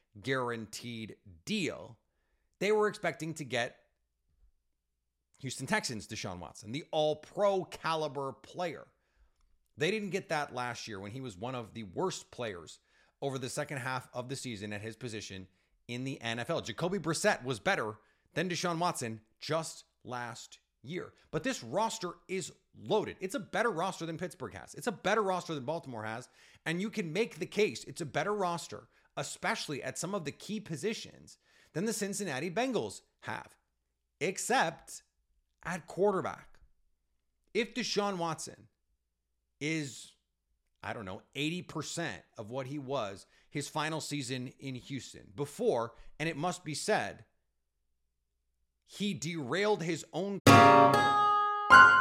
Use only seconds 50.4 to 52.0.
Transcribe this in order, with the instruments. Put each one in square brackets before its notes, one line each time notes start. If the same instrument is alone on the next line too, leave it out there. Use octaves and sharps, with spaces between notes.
[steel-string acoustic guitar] C#3 G3 A#3
G#4
[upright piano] C6 F6 F#6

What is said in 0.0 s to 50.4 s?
guaranteed deal, they were expecting to get Houston Texans, Deshaun Watson, the all pro caliber player. They didn't get that last year when he was one of the worst players over the second half of the season at his position in the NFL. Jacoby Brissett was better than Deshaun Watson just last year. But this roster is loaded. It's a better roster than Pittsburgh has. It's a better roster than Baltimore has. And you can make the case it's a better roster, especially at some of the key positions, than the Cincinnati Bengals have, except at quarterback. If Deshaun Watson is, I don't know, 80% of what he was his final season in Houston before, and it must be said, he derailed his own